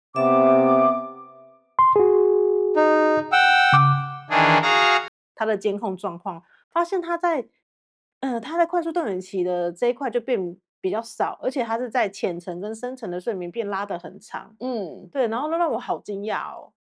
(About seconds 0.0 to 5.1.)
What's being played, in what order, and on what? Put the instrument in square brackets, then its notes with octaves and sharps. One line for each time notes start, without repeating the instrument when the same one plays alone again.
[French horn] C3 [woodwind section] B3 D6 [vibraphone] E5
[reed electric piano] C6
F#4 G#4
[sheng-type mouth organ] D#4
F#5 G5 E6
[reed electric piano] C#3 D6
[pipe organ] D#3 E3 D4 G#4
F#4 G#4 F5 A#5